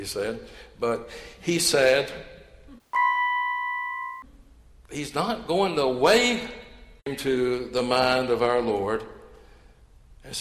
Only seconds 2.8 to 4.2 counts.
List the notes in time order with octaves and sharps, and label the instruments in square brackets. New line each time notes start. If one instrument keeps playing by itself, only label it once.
[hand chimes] B5 C6 B6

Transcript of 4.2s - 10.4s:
he's not going to weigh into the mind of our Lord as